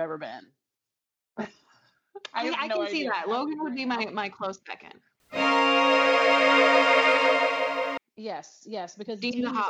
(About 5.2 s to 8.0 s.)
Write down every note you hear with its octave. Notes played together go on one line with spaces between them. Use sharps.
C#4 A#4 C5 D#5 F5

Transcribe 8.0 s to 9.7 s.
Yes, yes, because Dean's Dean's a mess.